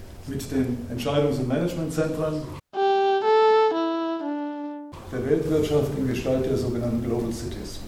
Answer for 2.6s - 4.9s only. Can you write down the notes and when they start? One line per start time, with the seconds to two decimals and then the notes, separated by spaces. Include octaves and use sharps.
2.76 G4
3.25 A4
3.74 E4
4.23 D4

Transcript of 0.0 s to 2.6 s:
mit den Entscheidungs- und Managementzentren